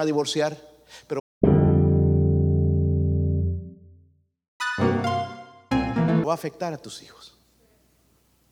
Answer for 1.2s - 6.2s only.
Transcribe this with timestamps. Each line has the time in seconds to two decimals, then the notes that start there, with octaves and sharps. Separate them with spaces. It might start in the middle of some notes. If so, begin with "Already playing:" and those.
1.43 F2 D3 G3
4.60 B5 D#6 F#6 A6
4.78 G2 C3 A#3 F#4
5.04 F5 C6
5.71 C2 A#2 C4 G#5
5.96 E3 A#3
6.08 E3 A3